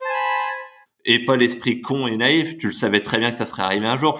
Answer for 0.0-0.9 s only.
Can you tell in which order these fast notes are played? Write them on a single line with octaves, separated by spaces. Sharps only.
C5 A5 G#5 B5